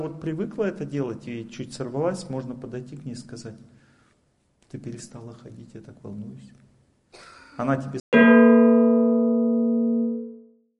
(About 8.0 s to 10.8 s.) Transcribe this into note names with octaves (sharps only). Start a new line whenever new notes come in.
A#3 A4 B4